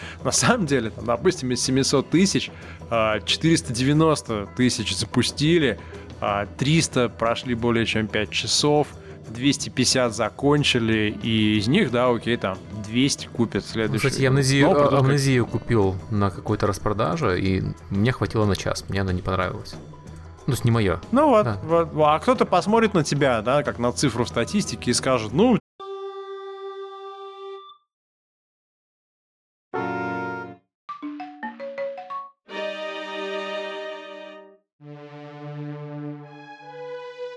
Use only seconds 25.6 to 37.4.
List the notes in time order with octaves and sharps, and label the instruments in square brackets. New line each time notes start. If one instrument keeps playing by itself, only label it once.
[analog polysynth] G4 [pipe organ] D6
[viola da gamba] F#2 A#2 F4 [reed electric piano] F#4 A4 [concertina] A#4
[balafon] D6
D4
F#5
A#3
C#5
C#5
F#5
C#6
[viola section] G3 D#4 G4 D5 D#5 A#5
[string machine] D3
G#5
B4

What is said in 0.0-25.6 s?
На самом деле, там, допустим, из 700 тысяч 490 а, тысяч запустили, 300 а, прошли более чем 5 часов, 250 закончили, и из них, да, окей, там 200 купят следующий. Кстати, я амнезию, Но, амнезию купил на какой-то распродаже, и мне хватило на час, мне она не понравилась. Ну, то есть не мое. Ну вот, да. вот, а кто-то посмотрит на тебя, да, как на цифру в статистике и скажет, ну,